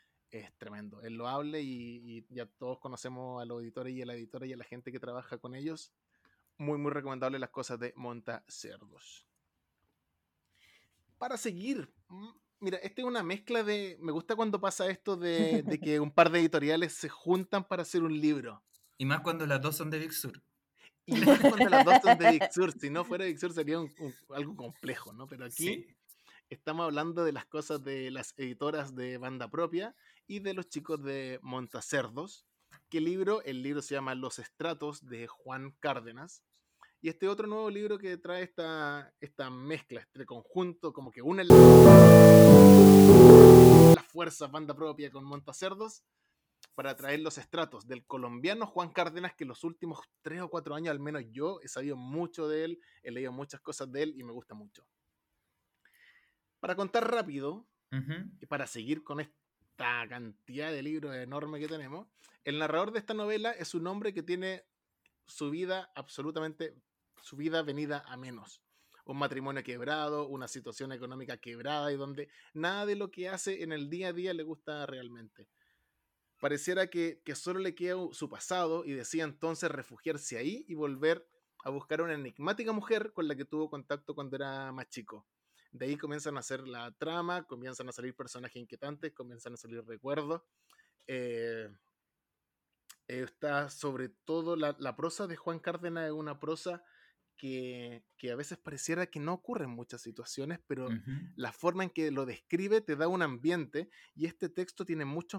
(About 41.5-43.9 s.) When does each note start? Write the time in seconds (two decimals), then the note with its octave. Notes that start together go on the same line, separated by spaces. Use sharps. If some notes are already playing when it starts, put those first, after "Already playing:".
Already playing: E2 B2 A4
41.85 A2 E3 D5
42.01 D5
42.47 G2 D3 B4
42.78 G4
43.09 E2 B2 G4
43.29 A4
43.38 G4
43.72 E3